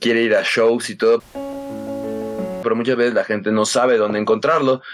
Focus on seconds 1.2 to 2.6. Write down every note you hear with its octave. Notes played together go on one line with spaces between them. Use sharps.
C#4
C#4
A2
C#4
A3
C#4
F#3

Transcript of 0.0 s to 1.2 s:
quiere ir a shows y todo,